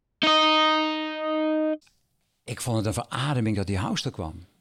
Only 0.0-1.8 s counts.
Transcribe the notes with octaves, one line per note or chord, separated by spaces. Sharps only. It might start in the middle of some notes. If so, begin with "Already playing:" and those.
D#4 D#5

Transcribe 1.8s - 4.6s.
ik vond het een verademing dat die house er kwam.